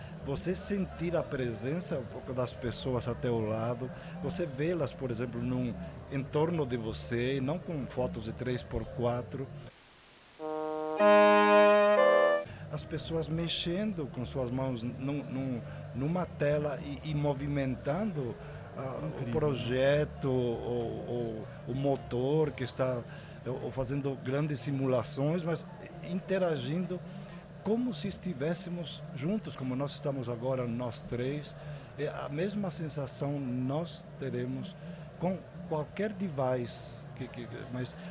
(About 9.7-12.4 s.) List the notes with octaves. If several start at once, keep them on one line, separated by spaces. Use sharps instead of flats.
D#3
G#3 D#4 D#5
E2 C5 D5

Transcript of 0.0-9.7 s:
Você sentir a presença um pouco das pessoas até o lado, você vê-las, por exemplo, num entorno de você, não com fotos de 3x4,